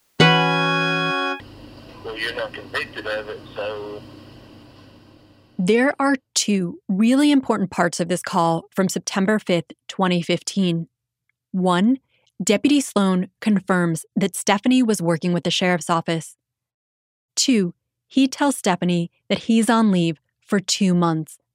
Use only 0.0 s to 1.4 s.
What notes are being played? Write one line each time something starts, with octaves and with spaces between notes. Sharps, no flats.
E3 C#4 F#4 B4 F#5 G#5 B5